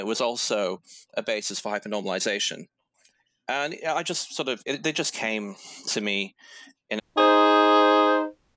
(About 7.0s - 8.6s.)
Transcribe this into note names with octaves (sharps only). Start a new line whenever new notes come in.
D#4 G#4 C5